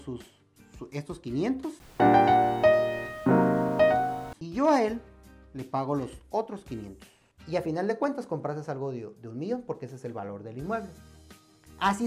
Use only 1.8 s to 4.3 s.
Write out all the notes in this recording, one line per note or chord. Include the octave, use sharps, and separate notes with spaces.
A#2 G3 D4 F#5
G5
F#5
D#5
C3 F#3 A#3 D#4
D#5
F#5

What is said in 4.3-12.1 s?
y yo a él le pago los otros 500. Y a final de cuentas compraste algo de, un millón porque ese es el valor del inmueble. Así